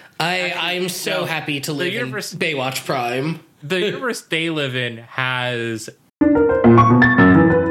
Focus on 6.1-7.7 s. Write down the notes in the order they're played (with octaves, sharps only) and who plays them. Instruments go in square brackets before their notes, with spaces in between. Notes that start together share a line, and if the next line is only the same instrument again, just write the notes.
[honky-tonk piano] D4
A#4
C5
A#2
C#6
B2
A6
F#2
E3
B4